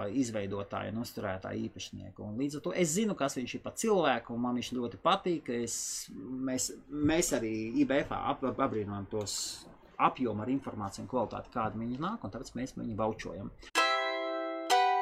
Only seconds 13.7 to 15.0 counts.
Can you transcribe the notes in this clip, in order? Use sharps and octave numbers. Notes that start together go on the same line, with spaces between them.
E4 G4 C5 E5
G4 B4 F#5